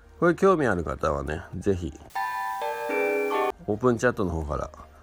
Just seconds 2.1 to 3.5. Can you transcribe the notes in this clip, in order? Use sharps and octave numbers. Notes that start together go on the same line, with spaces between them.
G5 A5 B5 A6
A#4 D5 G5 A5
C#4 D#4 G#4 B4 D7
G4 D#5 F#5 A5 C#6 D6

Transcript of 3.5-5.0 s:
オープンチャットの方から